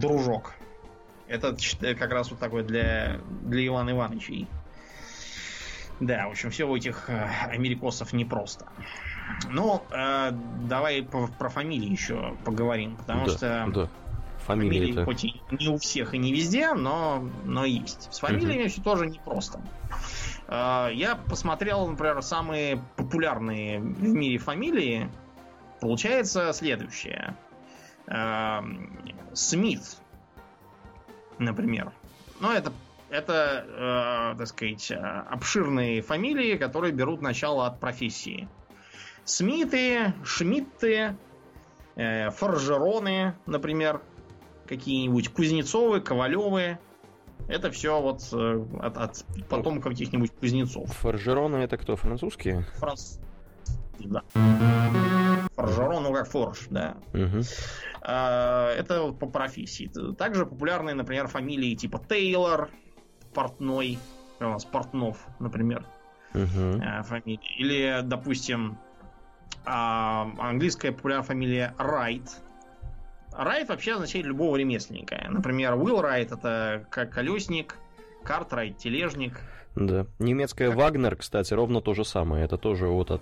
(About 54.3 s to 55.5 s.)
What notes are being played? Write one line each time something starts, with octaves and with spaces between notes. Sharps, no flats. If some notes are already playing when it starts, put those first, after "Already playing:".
A2
A#2
F#3